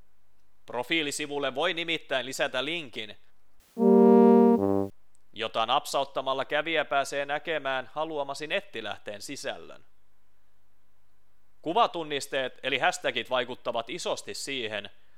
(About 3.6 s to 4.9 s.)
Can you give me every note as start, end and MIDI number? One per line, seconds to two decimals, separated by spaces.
3.79 4.58 55
3.79 4.57 58
4.58 4.82 43